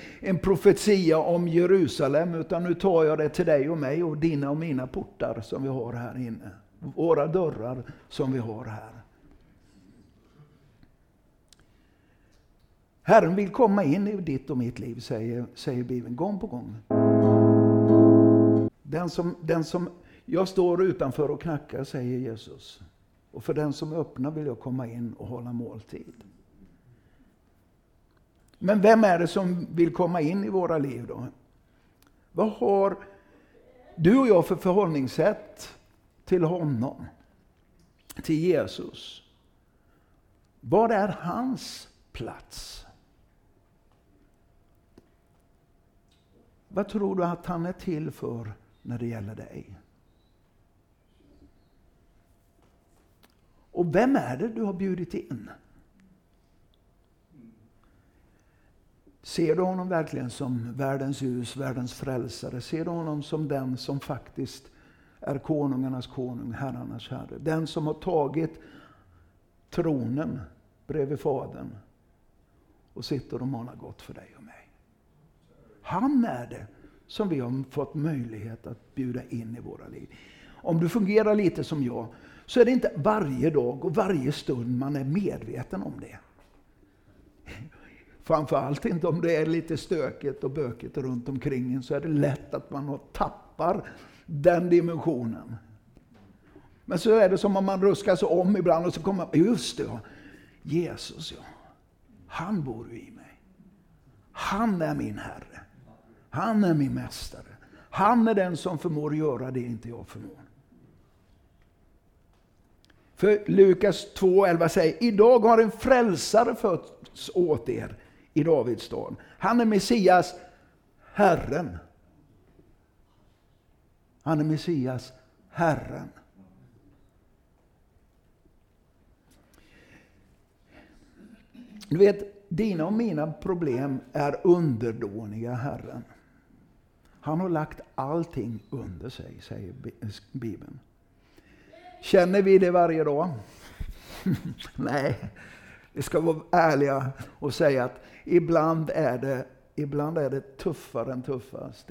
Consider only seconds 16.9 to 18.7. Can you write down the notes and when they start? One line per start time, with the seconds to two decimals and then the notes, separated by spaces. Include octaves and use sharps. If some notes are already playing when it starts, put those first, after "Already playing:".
Already playing: A2 G#3 C4 E4
17.23 A2 G#3 C4 E4
17.88 A2 G#3 C4 E4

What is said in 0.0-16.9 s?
en profetia om Jerusalem, utan nu tar jag det till dig och mig och dina och mina portar som vi har här inne. Våra dörrar som vi har här. Herren vill komma in i ditt och mitt liv, säger, säger Bibeln gång på gång.